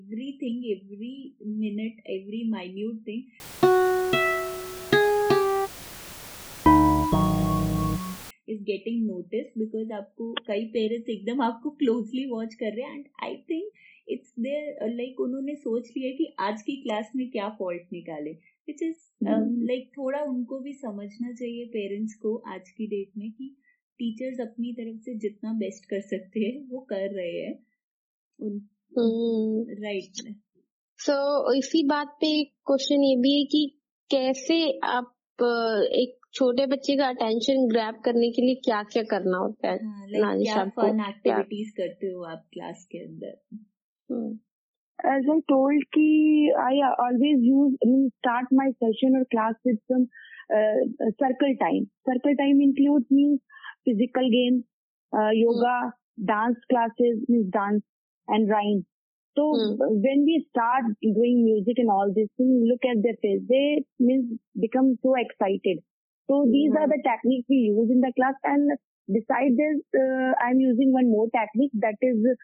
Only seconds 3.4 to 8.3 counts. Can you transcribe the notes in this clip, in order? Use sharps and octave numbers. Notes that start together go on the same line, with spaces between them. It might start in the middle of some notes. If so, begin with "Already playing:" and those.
F#4
E5
G#4
G4
D2 D#4 B5
A1 D#3 F#3 C#6